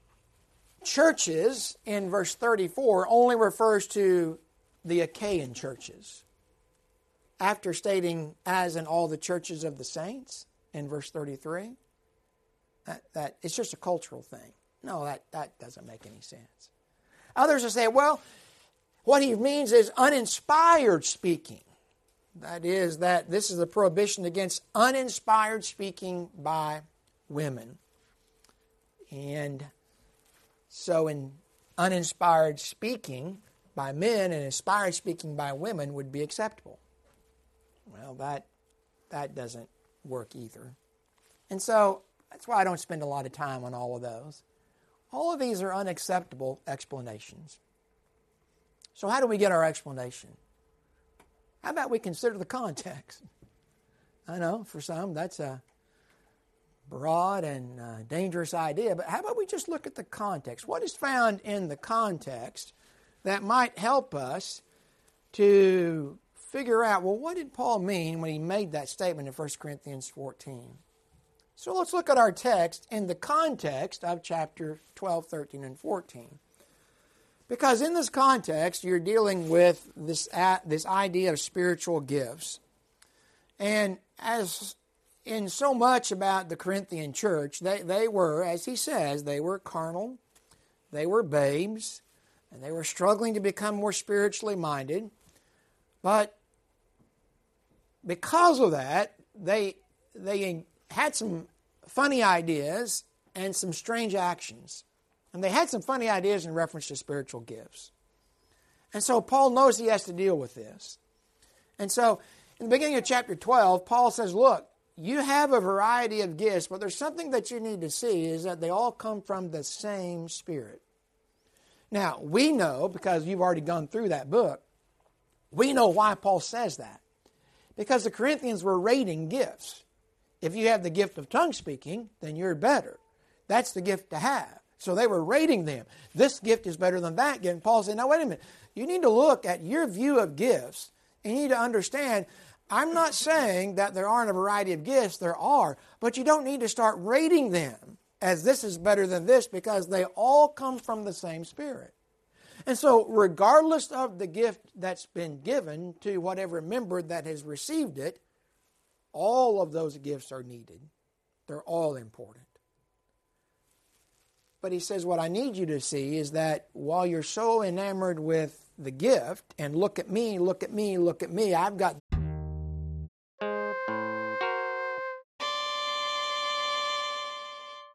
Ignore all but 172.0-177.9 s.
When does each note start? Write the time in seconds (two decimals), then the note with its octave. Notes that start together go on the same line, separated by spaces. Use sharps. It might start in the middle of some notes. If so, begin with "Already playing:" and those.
172.12 D#2
173.41 G#3 C5
173.88 A2
174.41 F#4 A#4
175.40 D5 C6